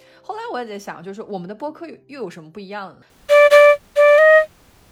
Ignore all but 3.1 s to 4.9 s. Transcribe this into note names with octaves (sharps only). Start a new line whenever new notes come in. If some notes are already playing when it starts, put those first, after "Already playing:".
D5
D5
D5
D#5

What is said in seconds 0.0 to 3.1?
后来我也在想，就。是我们的播客又有什么不一样？